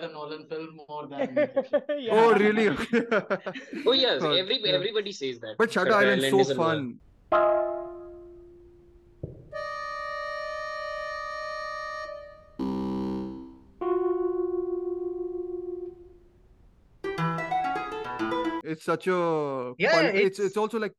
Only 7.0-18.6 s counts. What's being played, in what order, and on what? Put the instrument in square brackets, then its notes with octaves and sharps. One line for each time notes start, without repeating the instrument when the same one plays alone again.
[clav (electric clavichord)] F4 D#5 E5 G#5
[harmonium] D5 D#5
[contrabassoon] C2
[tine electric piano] F4 F#4
[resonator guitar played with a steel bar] G4
E3
E5
F#5
C#4
G#4
A4
B2
A2
B4
E4